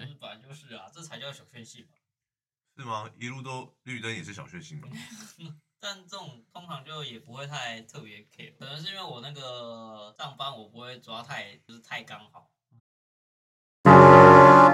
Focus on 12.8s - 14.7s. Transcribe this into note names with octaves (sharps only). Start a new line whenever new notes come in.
F#2 C#3 C#4 D4 F4